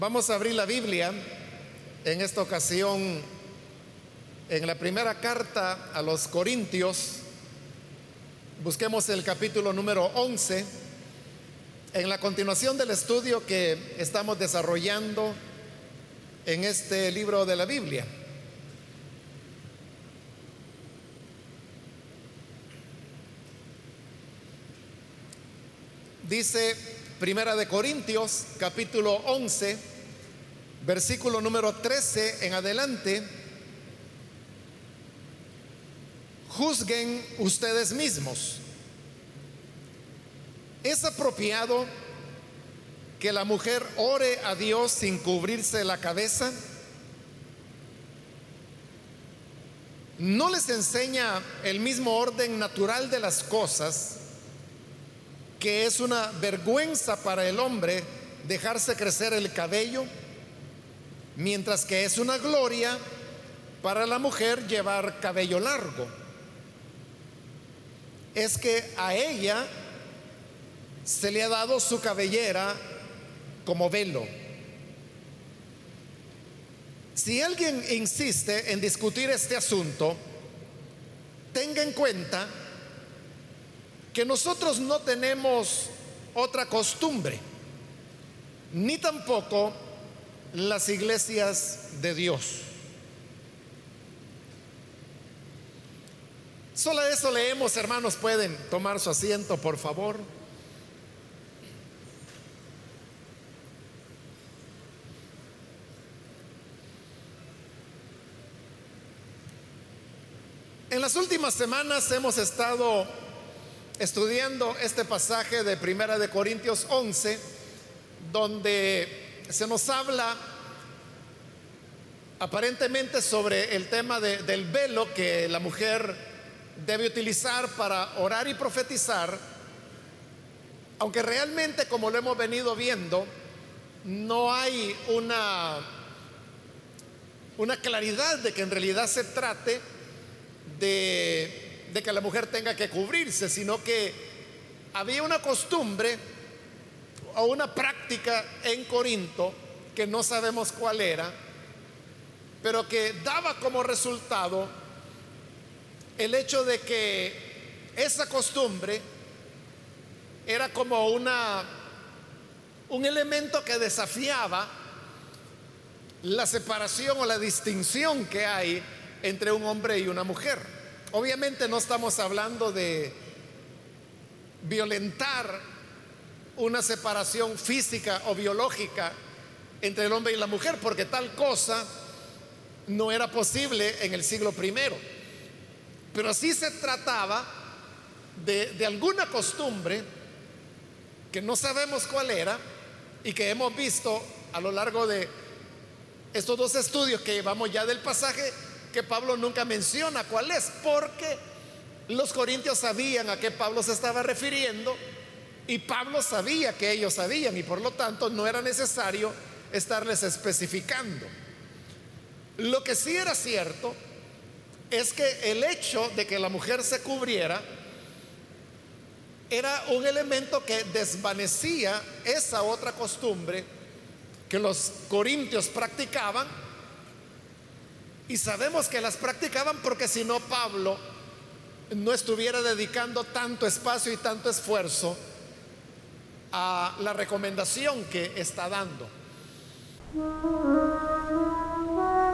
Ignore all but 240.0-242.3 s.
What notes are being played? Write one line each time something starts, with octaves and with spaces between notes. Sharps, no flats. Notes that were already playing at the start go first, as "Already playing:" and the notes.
D#4
E4
D#4
C#4
D#4
E4
F#4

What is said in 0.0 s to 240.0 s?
Vamos a abrir la Biblia en esta ocasión en la primera carta a los Corintios. Busquemos el capítulo número 11 en la continuación del estudio que estamos desarrollando en este libro de la Biblia. Dice Primera de Corintios, capítulo 11, versículo número 13 en adelante. Juzguen ustedes mismos. ¿Es apropiado que la mujer ore a Dios sin cubrirse la cabeza? ¿No les enseña el mismo orden natural de las cosas que es una vergüenza para el hombre dejarse crecer el cabello, mientras que es una gloria para la mujer llevar cabello largo? Es que a ella se le ha dado su cabellera como velo. Si alguien insiste en discutir este asunto, tenga en cuenta que nosotros no tenemos otra costumbre, ni tampoco las iglesias de Dios. Solo eso leemos, hermanos, pueden tomar su asiento, por favor. En las últimas semanas hemos estado estudiando este pasaje de Primera de Corintios 11, donde se nos habla aparentemente sobre el tema del velo que la mujer debe utilizar para orar y profetizar, aunque realmente, como lo hemos venido viendo, no hay una, una claridad de que en realidad se trate de de que la mujer tenga que cubrirse, sino que había una costumbre o una práctica en Corinto que no sabemos cuál era, pero que daba como resultado el hecho de que esa costumbre era como una un elemento que desafiaba la separación o la distinción que hay entre un hombre y una mujer. Obviamente no estamos hablando de violentar una separación física o biológica entre el hombre y la mujer, porque tal cosa no era posible en el siglo primero. Pero sí se trataba de, de alguna costumbre que no sabemos cuál era y que hemos visto a lo largo de estos dos estudios que llevamos ya del pasaje que Pablo nunca menciona cuál es, porque los corintios sabían a qué Pablo se estaba refiriendo y Pablo sabía que ellos sabían y por lo tanto no era necesario estarles especificando. Lo que sí era cierto es que el hecho de que la mujer se cubriera era un elemento que desvanecía esa otra costumbre que los corintios practicaban y sabemos que las practicaban porque si no Pablo no estuviera dedicando tanto espacio y tanto esfuerzo a la recomendación que está dando.